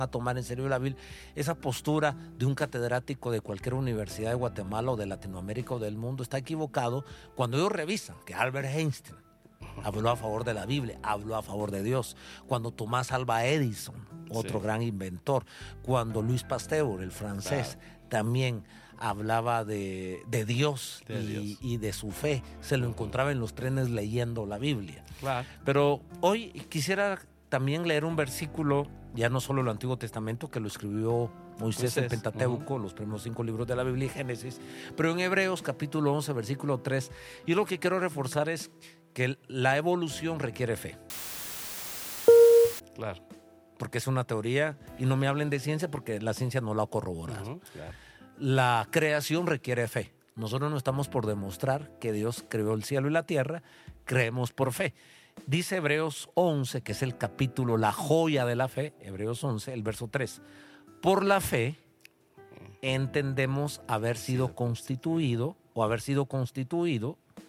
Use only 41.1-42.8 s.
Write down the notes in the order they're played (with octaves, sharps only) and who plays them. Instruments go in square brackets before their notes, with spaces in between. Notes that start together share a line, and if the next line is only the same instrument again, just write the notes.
[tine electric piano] A#4